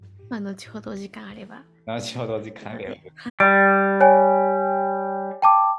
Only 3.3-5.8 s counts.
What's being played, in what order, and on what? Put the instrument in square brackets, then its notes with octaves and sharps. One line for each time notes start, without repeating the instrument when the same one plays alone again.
[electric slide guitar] G3 [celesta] D7
[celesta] C#5 G5 G#5
G5 A5 D6